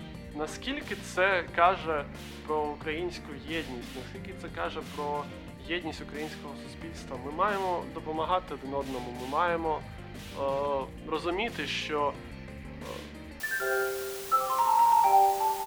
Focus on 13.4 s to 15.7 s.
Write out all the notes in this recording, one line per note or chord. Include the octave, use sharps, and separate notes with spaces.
A6
G6
G4 C5 E5 G5 F6
C5 G5 E6
D6
C6
A#5
A5
A#5
A5
G4 D5 F5 G5
A5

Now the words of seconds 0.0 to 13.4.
наскільки це каже про українську єдність, наскільки це каже про єдність українського суспільства. Ми маємо допомагати один одному, ми маємо е, розуміти, що е,